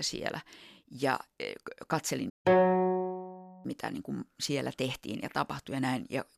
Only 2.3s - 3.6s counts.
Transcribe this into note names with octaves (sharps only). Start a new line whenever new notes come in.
F#3